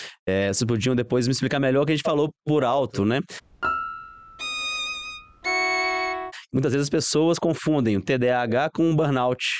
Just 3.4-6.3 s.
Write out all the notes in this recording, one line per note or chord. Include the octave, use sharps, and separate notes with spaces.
E6 F6
D#6
E4 F#4 C#7